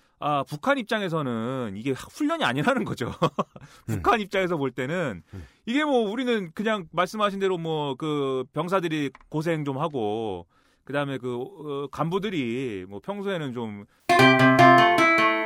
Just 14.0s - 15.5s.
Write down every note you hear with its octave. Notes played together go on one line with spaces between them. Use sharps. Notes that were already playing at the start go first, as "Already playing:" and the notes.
F4
C3 G4
C3
C3 F4
A3
E4
A3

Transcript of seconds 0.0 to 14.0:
아, 북한 입장에서는 이게 훈련이 아니라는 거죠. 북한 입장에서 볼 때는 이게 뭐 우리는 그냥 말씀하신 대로 뭐 그 병사들이 고생 좀 하고 그다음에 그 어, 간부들이 뭐 평소에는 좀